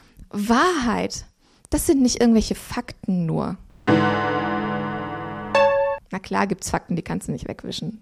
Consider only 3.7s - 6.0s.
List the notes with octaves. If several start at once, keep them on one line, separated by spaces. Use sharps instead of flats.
G#2 D3 E3
C#5 A5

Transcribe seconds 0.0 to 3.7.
Wahrheit, das sind nicht irgendwelche Fakten nur.